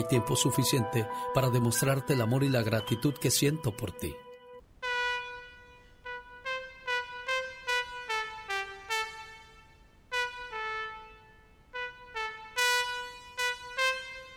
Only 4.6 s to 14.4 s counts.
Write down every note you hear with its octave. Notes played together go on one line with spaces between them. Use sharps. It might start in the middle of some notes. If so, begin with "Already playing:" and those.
B4
B4
C5
B4
C5
B4
A4
G4
A4
B4
A4
B4
A4
B4
B4
C5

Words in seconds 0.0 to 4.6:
tiempo suficiente para demostrarte el amor y la gratitud que siento por ti.